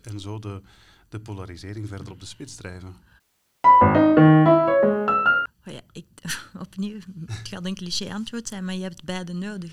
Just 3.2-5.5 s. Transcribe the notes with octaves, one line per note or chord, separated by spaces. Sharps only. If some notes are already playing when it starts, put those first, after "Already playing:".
B5
G#1
D#4
D#3
E4
C#5
G#3
E6
F6